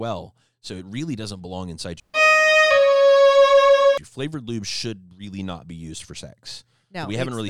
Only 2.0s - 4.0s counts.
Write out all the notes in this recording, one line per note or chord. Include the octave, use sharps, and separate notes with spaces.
D#5
C#5